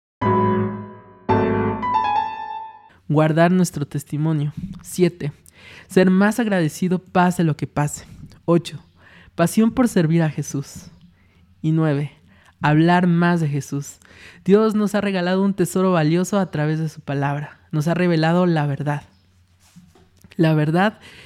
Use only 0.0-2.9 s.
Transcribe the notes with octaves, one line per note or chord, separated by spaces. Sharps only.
A1 G#2 F#3 B5
G#1 G#2 F#3 A3 A5
B5
A5
G#5
A5